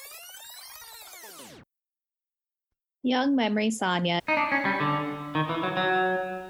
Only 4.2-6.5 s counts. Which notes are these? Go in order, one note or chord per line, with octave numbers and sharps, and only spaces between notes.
D#4
D4
C#4
G3
D3
D#3
E3
F#3
F#3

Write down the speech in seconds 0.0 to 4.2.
Young memory Sonia